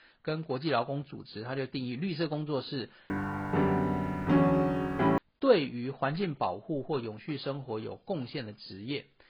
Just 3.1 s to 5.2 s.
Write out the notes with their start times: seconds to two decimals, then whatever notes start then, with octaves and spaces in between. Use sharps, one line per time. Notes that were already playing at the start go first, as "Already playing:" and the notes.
Already playing: G1 G2 D3
3.53 F#2 D3 G3 B3 D4
4.26 E1 E2 D3 F#3 C#4
4.99 A2 E3 G3 C#4